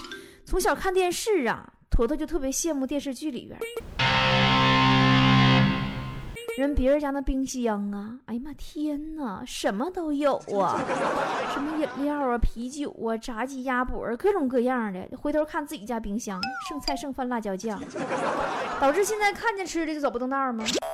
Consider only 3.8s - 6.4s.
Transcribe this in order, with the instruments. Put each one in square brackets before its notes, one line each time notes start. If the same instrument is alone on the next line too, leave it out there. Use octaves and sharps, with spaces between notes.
[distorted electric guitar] C2 C3